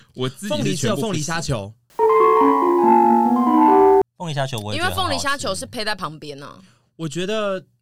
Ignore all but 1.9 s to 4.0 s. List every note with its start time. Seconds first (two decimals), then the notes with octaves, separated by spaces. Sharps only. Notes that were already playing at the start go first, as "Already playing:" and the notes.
1.99 A4 A#5
2.09 C6
2.20 F#4 C#6
2.30 C6
2.37 A#5
2.41 C#4 B5
2.62 F4
2.78 G#5
2.83 A#3 A5
3.05 A#3
3.25 B3
3.36 C6
3.47 D#4 B5
3.57 A5
3.68 G4 F#5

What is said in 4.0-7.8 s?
凤梨虾球我因为凤梨虾球是配在旁边呢，我觉得